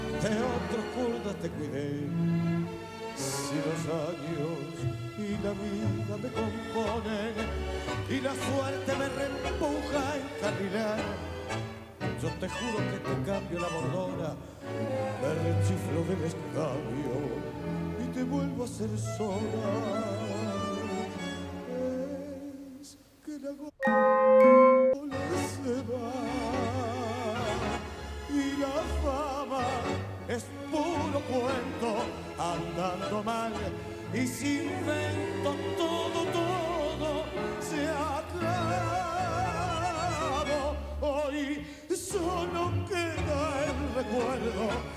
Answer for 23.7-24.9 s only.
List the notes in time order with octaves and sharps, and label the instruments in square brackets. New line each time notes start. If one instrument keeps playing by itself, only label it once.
[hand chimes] A3 G#5 A#6 [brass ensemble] C5
[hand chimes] B3 C#7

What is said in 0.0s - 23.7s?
de otros curdas te cuidé. Si los años y la vida me componen y la suerte me reempuja a encarrilar yo te juro que te cambio la bordona me rechiflo del escabio y te vuelvo a ser sola